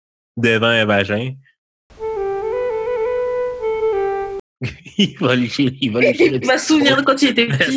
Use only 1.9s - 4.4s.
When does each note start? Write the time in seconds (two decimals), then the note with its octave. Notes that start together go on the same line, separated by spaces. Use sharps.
2.00 A4
2.17 G4
2.42 A4
2.53 B4
2.70 A4
2.87 B4
2.97 A4
3.06 B4
3.58 A4
3.81 A4
3.93 G4